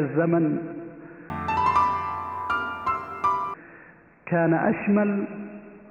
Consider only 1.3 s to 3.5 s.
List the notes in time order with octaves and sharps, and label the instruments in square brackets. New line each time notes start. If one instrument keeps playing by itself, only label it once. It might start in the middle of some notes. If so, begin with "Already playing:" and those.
Already playing: [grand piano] F2 D3 A3 D6
A5
B5
C6
B5 D6
D6 F6
C6 E6
B5 D6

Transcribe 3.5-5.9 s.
كان أشمل